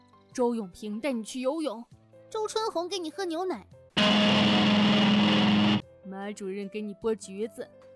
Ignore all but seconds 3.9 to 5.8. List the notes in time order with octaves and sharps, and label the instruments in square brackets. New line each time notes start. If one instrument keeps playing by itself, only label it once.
[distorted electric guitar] B1 G#2